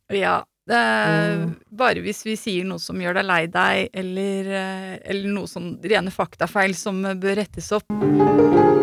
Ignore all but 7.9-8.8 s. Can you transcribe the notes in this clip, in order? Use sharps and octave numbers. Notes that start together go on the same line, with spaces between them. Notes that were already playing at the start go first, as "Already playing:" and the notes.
Already playing: G#3
D3 G4
G#4
D4
A#4
F3 G4
G#4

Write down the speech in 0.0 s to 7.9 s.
Ja. eh, bare hvis vi sier noe som gjør deg lei deg, eller, eh, eller noe sånn rene faktafeil som bør rettes opp.